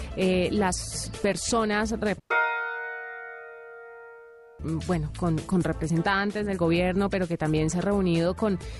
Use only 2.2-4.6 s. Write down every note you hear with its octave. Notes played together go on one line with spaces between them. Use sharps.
A#4 D#5 F5 F#5